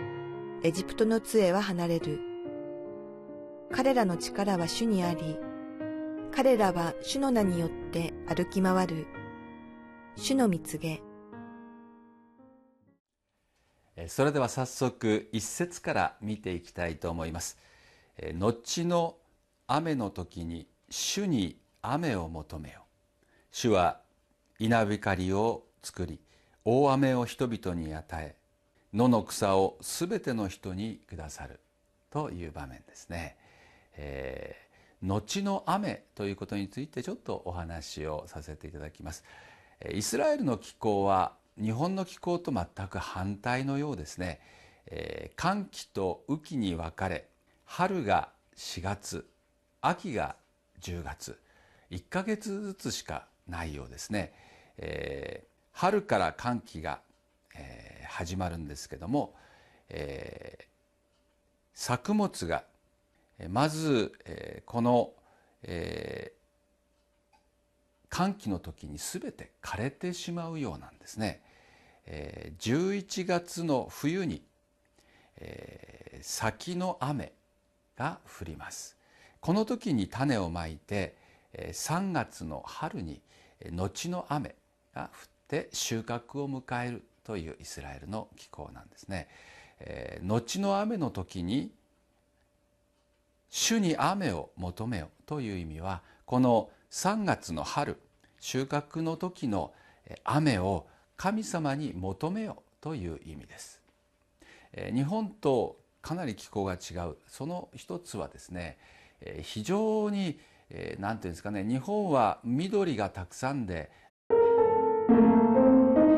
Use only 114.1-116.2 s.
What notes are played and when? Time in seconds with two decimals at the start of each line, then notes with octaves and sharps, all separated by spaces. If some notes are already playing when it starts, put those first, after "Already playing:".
114.30 A#4
114.58 A4
115.09 A#3
115.14 A3
115.55 C4
115.96 D#4